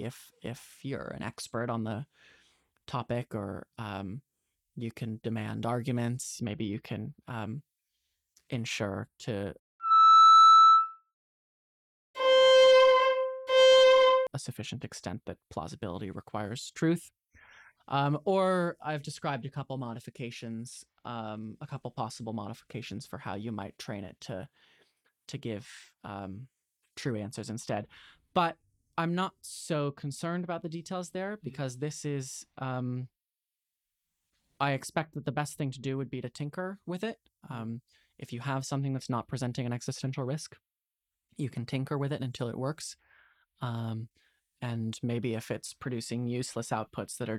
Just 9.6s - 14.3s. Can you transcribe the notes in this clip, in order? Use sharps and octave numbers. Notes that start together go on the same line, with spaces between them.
E6
C5
C5